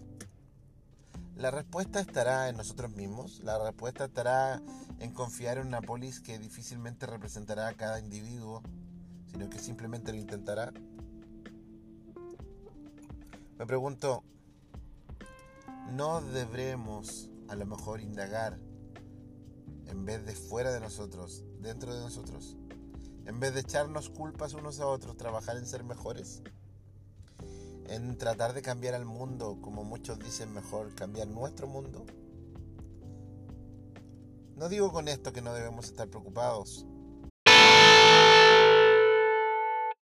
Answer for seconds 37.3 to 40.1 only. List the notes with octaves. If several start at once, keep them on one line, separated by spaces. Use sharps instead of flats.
A4 B4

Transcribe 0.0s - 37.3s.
La respuesta estará en nosotros mismos, la respuesta estará en confiar en una polis que difícilmente representará a cada individuo, sino que simplemente lo intentará. Me pregunto, ¿no deberemos a lo mejor indagar en vez de fuera de nosotros, dentro de nosotros? En vez de echarnos culpas unos a otros, trabajar en ser mejores en tratar de cambiar al mundo, como muchos dicen mejor, cambiar nuestro mundo? No digo con esto que no debemos estar preocupados